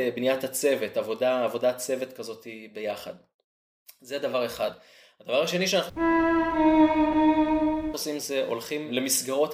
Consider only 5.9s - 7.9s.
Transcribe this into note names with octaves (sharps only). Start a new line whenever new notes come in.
E4
D#4
D#4